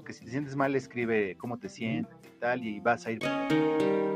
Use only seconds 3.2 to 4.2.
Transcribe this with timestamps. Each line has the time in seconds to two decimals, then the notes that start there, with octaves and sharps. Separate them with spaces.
3.21 C#4 D#5 C#6
3.50 D#3 A#4
3.80 G3